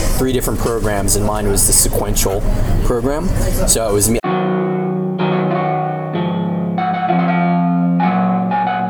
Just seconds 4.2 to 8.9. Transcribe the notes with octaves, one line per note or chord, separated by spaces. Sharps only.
F#2 D#3 F#3 F#4
F#2 D#3 F#3 A#4
F#4
F4
F#4
G#2 F3
F#5
F#5
F2 F3 F5
F#5
F5
G#5
A#2 F#3 F#5
G#5
F#5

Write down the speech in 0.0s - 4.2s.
three different programs and mine was the sequential program. So it was me.